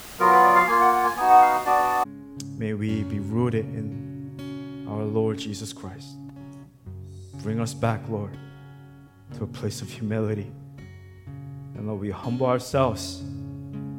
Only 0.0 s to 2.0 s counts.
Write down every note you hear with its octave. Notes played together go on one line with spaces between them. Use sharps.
F#3 B3 F4 A#4
B4
D5
F5
A#3 F4 G#5
F#5
F#5
G#5
B3 D#4 F#4 G#5
F#5
F5
B3 D4 F#4 D5
D5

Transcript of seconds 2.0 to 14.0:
may we be rooted in our Lord Jesus Christ. Bring us back, Lord, to a place of humility. And Lord, we humble ourselves.